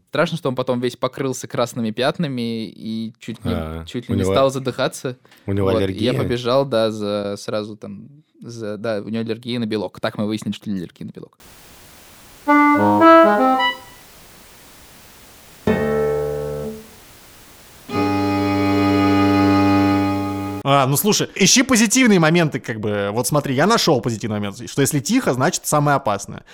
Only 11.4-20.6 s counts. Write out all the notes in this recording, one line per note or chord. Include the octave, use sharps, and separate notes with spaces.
D4
G#2
E4
G#3
C4
B5
D2 A3 F#4 A4 D#5
G2 G#4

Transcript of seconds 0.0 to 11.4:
страшно, что он потом весь покрылся красными пятнами и чуть, не, А, чуть ли не него- стал задыхаться. У него Вот, и аллергия? Я побежал, да, за сразу там, за, да, у него аллергия на белок. Так мы выяснили, что у него аллергия на белок.